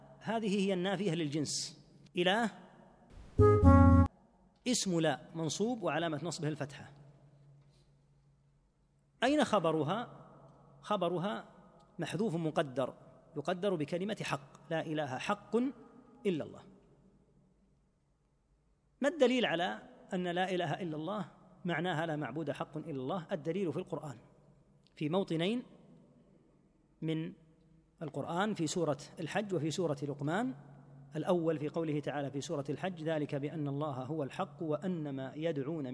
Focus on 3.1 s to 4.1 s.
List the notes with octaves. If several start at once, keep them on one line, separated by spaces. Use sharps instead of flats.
G#2 C4 G#4
F2 G#2 B3 C#4